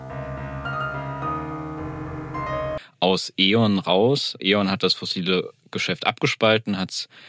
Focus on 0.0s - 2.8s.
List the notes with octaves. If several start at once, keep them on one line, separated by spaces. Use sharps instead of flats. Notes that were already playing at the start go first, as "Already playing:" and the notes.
Already playing: C2
C#2
C#2
C#2 F6
D#6
F6
C#3
D#2 D#6
D#2
F1
F1
C#2 C6
D#5
C#5